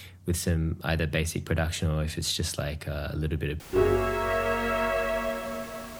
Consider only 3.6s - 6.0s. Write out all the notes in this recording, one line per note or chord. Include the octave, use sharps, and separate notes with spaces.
F#1 A#3 F#4 G#4 C#5 E5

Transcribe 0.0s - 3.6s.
with some either basic production or if it's just like a, a little bit of